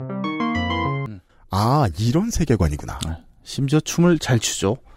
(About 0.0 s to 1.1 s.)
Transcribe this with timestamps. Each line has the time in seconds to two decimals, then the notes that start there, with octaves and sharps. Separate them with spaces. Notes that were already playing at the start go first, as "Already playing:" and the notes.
Already playing: C3
0.09 G3
0.24 D#3 C#6
0.40 A#3 C6
0.55 F2 B5
0.70 E3 C6
0.85 C#3